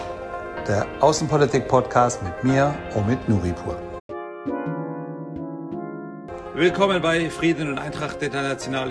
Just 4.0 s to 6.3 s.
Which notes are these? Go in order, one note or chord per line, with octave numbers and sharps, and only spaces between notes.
F4 G#4 D5
A#3 C#4 D4 F4 B4
D#3 E3 C#4
C#4 E4
G#3 F4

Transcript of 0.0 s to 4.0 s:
der Außenpolitik-Podcast mit mir, Omid Nuripur.